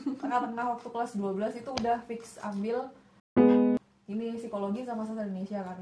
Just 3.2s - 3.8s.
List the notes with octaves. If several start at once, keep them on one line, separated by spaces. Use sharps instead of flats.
G#3 B3